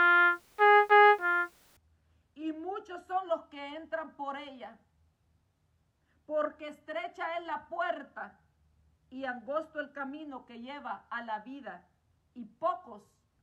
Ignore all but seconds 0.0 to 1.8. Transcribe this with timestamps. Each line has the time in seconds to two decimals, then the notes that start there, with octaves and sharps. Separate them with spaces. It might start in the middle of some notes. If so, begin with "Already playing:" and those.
Already playing: F4
0.60 G#4
0.90 G#4
1.21 F4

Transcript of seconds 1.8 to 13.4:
Y muchos son los que entran por ella, porque estrecha es la puerta y angosto el camino que lleva a la vida, y pocos